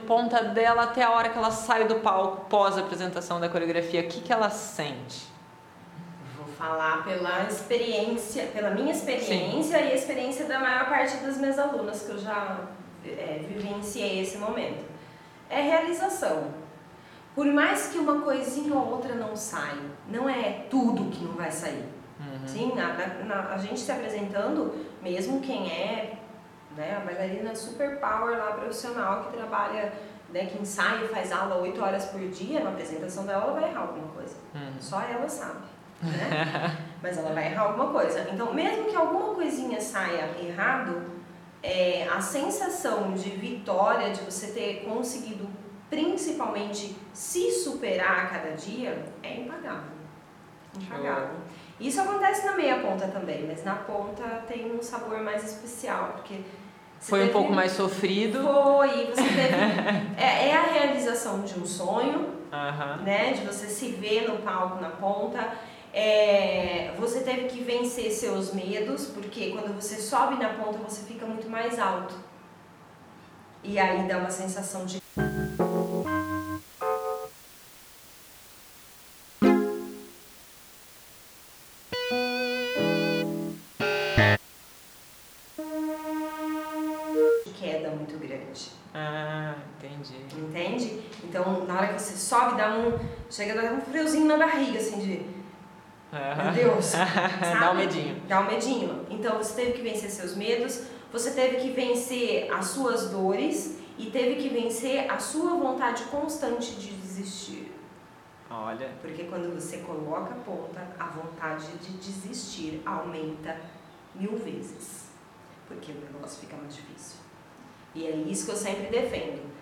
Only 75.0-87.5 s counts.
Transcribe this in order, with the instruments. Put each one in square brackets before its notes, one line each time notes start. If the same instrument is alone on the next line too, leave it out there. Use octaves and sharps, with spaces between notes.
[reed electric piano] C#2 D#3 G#3 F#4 G6
F3 A3 F#4 G#4 A#4 C#5
F#2 D#4 C6 G6
A4 C5 F#5 D#6
[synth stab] G#3 C4 F4 G#4
[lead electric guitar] B4
[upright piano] B3
E3 G#3 D4
[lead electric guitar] F#4 D5 [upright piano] G#4 F6
[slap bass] G#2 [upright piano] D#5 F5 A5
[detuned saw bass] D#4
[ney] A#4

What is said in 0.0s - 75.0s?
ponta dela até a hora que ela sai do palco pós apresentação da coreografia, o que, que ela sente? Falar pela experiência, pela minha experiência Sim. e a experiência da maior parte das minhas alunas que eu já é, vivenciei esse momento. É realização. Por mais que uma coisinha ou outra não saia, não é tudo que não vai sair. Uhum. Sim, na, na, a gente se apresentando, mesmo quem é né, a bailarina super power lá profissional que trabalha, né, que ensaia e faz aula 8 horas por dia, na apresentação dela ela vai errar alguma coisa. Uhum. Só ela sabe. Né? Mas ela vai errar alguma coisa. Então, mesmo que alguma coisinha saia errado, é, a sensação de vitória, de você ter conseguido principalmente se superar a cada dia, é impagável. Impagável. Isso acontece na meia ponta também, mas na ponta tem um sabor mais especial, porque Você Foi um teve- pouco mais sofrido. Foi, você teve. é, é a realização de um sonho, Aham. né? De você se ver no palco, na ponta. É, você teve que vencer seus medos, porque quando você sobe na ponta você fica muito mais alto. E aí dá uma sensação de